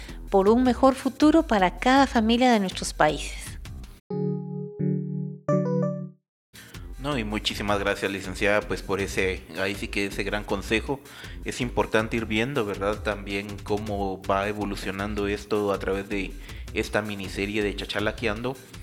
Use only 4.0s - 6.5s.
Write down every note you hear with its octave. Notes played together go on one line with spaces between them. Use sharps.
D3 F#3 G#4
D3 F#3
D3 F#3 D5
B4
D5